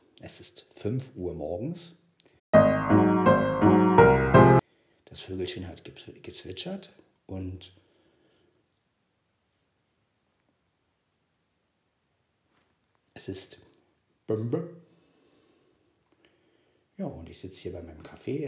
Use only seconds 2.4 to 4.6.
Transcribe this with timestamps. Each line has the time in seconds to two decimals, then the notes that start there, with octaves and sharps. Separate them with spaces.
2.53 G#1 D#5
2.90 G#2 F#3
3.26 G#1 C5
3.62 G#2 F#3
3.98 C2 A#4
4.34 C3 F3 G#3 C5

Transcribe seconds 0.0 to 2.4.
Es ist 5 Uhr morgens.